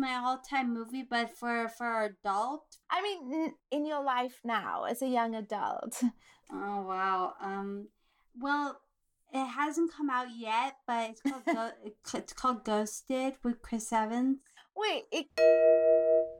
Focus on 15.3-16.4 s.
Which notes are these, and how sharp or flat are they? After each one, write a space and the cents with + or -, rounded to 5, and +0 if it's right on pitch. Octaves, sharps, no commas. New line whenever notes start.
F4 -15 A#4 +35 D#5 +45